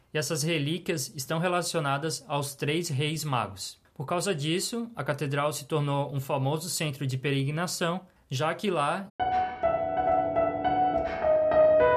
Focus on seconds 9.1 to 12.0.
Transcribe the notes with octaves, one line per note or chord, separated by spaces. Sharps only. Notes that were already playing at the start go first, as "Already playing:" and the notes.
F#5
E5
F#5
E5
E5
F#5
E5
D#5
D#5
B4